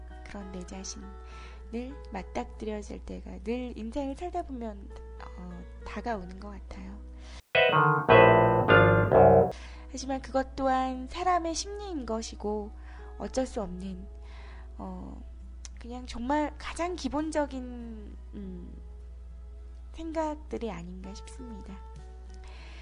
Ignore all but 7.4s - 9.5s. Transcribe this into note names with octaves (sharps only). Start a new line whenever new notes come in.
B4 C5 D#5 E5 F#5
D3 D#3
A#1 A2 C4 B4 C5 E5
G#1 F3 D4 F4 F5
C2 F#2